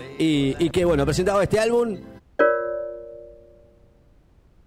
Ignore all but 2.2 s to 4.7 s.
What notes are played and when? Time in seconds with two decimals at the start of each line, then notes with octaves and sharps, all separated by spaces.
2.39 F4 A#4 C#5 D5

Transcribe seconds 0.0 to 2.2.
y, que, bueno, presentaba este álbum